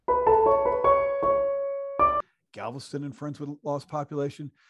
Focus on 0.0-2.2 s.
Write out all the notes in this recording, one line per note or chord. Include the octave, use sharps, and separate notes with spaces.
B4 B5
A4 A5
C#5 C#6
B4 B5
C#5 C#6
C#5 C#6
D5 D6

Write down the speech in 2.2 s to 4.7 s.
Galveston and Friendswood lost population.